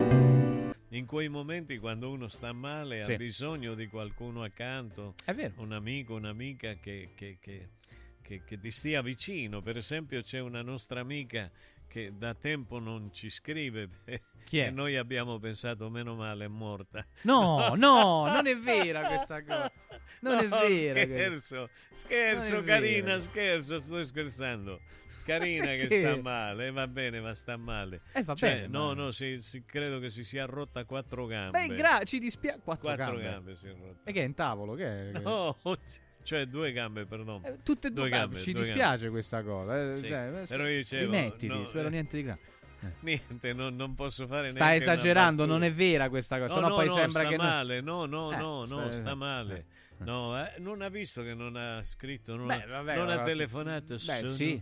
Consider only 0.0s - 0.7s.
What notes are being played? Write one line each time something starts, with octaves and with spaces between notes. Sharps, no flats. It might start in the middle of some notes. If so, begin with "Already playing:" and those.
Already playing: A#2 G3 B3 D4 F#4
C3